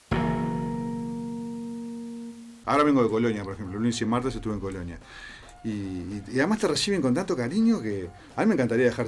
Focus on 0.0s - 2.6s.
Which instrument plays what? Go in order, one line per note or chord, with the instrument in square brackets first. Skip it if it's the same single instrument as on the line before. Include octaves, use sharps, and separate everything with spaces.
[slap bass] F#1 B2 E3 [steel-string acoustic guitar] A#3